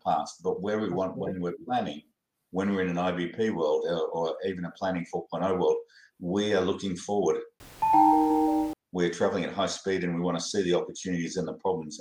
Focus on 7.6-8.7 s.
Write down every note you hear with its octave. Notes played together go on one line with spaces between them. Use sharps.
A5
D#4 G5 A#5
A#4
D#4
D5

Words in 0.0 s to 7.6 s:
past. But where we want when we're planning, when we're in an IBP world or, or even a planning 4.0 world, we are looking forward.